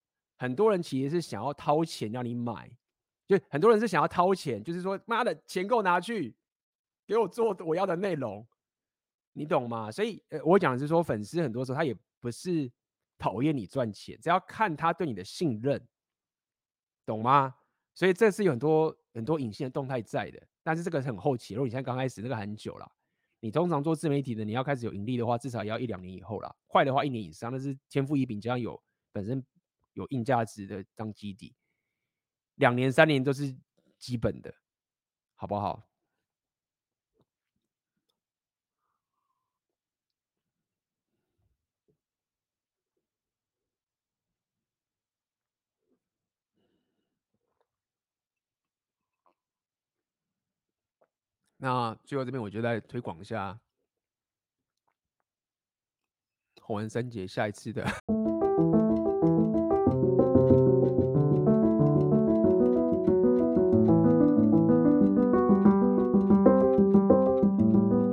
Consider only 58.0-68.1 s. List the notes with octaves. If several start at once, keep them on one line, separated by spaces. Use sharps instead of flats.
A3
E4
G4
E3
A3
E4
G4
E3
A3
E4
G4
C3
F#3
C4
C3
C3
F#3
C4
C3
D3
F#3
A3
E4
D3
F#3
A3
E4
F#3
B3
E4
F#3
F#3
B3
E4
F#3
A2
E3
B3
D4
A2
E3
B3
D4
G3
B3
F#4
G3
G3
B3
F#4
G3
G3
C4
G4
G3
G3
C4
G4
G3
A2
G3
B3